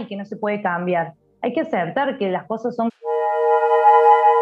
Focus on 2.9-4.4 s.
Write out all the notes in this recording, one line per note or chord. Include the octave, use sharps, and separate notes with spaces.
A#4 D#5 G#5 B5